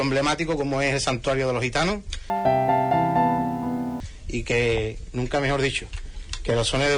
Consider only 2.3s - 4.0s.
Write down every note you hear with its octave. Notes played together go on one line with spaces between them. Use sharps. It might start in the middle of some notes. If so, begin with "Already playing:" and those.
Already playing: G3 F5 A5
C3 E5 G5
C3 F5 A5
E3 F5 A5
B3 F5 A5
B3
B3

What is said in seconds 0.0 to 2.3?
emblemático como es el Santuario de los Gitanos